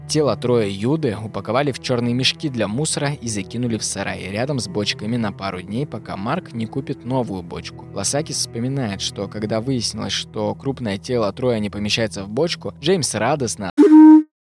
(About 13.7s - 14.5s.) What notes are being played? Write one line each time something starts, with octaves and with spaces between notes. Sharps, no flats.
D4
G#4
D#4